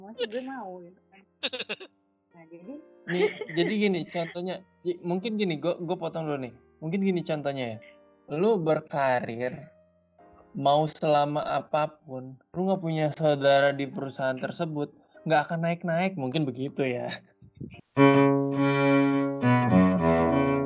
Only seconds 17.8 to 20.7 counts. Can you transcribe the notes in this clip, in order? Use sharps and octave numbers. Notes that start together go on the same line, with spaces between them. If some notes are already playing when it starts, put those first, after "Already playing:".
C#3
C#3 C#4
B2 B3
F#2 F#3
E2 E3
C#3